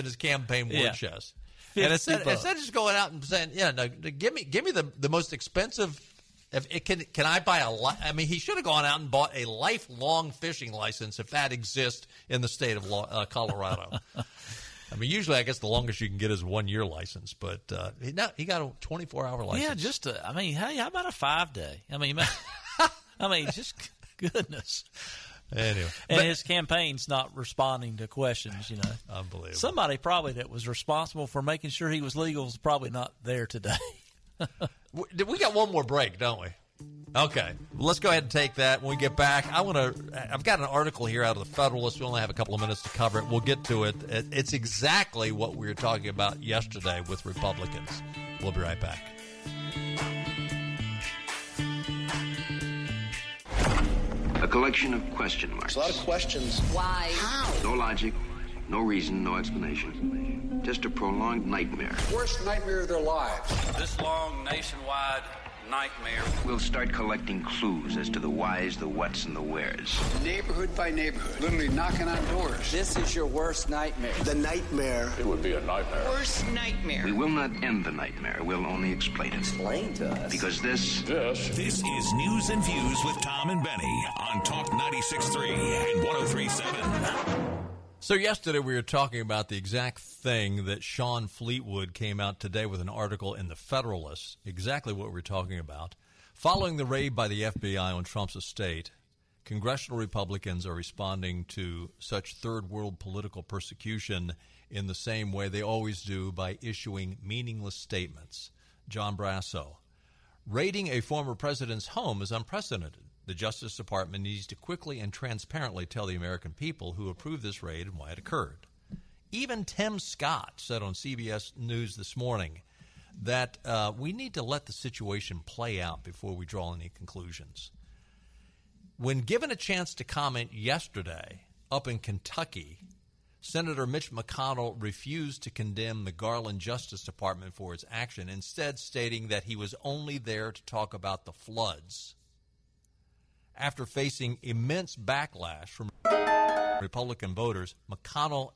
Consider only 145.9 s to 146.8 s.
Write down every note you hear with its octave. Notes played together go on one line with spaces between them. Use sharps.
E5
D#4 G#4 D#5 F#5
A5
G#5
F#5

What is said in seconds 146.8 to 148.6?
Republican voters, McConnell